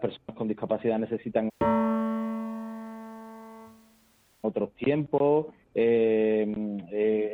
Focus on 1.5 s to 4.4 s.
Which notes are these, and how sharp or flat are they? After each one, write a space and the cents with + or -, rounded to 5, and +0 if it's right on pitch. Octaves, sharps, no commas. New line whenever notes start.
A3 +20 D5 -30 A#5 -10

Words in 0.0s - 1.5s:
personas con discapacidad necesitan